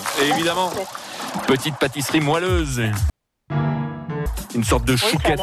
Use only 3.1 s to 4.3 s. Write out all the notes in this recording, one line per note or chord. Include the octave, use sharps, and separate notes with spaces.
G2 D3 E3 A#3 E4
D3 E3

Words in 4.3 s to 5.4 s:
une sorte de Oui, ça a chouquette.